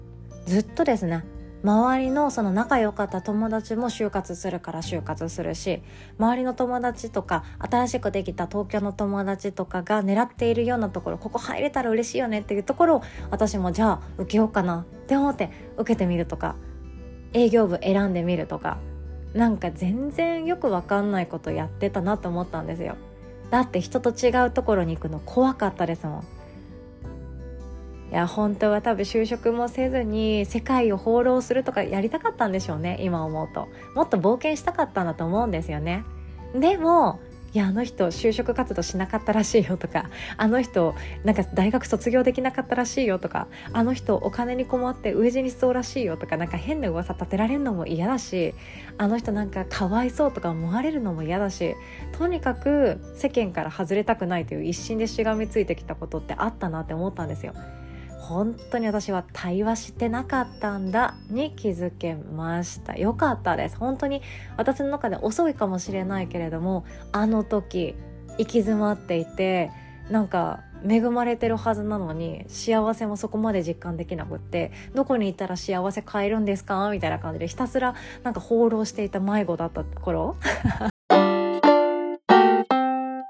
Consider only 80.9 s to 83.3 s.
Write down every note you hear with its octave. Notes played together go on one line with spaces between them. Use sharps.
G3 D4 F4 G#4 F#5
D4 F4 D5
A3 A#3 F#4 G4 A#4
C4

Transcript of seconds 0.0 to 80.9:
ずっとですね周りのその仲良かった友達も就活するから就活するし周りの友達とか新しくできた東京の友達とかが狙っているようなところここ入れたら嬉しいよねっていうところを私もじゃあ受けようかなって思って受けてみるとか営業部選んでみるとかなんか全然よく分かんないことやってたなと思ったんですよ。だって人と違うところに行くの怖かったですもん。いや本当は多分就職もせずに世界を放浪するとかやりたかったんでしょうね今思うと。もっと冒険したかったんだと思うんですよね。でもいやあの人就職活動しなかったらしいよとかあの人なんか大学卒業できなかったらしいよとかあの人お金に困って飢え死にしそうらしいよとかなんか変な噂立てられるのも嫌だしあの人なんかかわいそうとか思われるのも嫌だしとにかく世間から外れたくないという一心でしがみついてきたことってあったなって思ったんですよ。本当に私は対話してなかったんだに気づけました。よかったです。本当に私の中で遅いかもしれないけれどもあの時行き詰まっていてなんか恵まれてるはずなのに幸せもそこまで実感できなくってどこに行ったら幸せ買えるんですか？みたいな感じでひたすらなんか放浪していた迷子だった頃